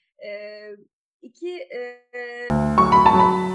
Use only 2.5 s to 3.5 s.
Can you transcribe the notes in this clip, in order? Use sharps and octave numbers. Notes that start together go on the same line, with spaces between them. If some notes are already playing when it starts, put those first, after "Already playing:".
Already playing: D2
F#3 C#6
B5
A5
F#3
B5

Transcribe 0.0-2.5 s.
E, iki e,